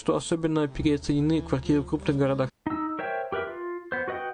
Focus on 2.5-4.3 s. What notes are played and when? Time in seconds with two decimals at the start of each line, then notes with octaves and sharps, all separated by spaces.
2.67 D#4 E6
2.99 A#4 C5 C#5 E5 G5
3.32 G4 A#4 B4 E5
3.47 F4
3.92 B3 C5
4.08 F#4 B4 D#5 F#5 G5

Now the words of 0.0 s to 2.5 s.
что особенно переоценены квартиры в крупных городах